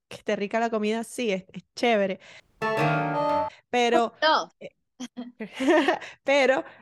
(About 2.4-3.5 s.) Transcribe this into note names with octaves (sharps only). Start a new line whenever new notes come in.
A3 A5 C#6
D3 D#3 A#3 C#5
F#3
D4 D#5
F#2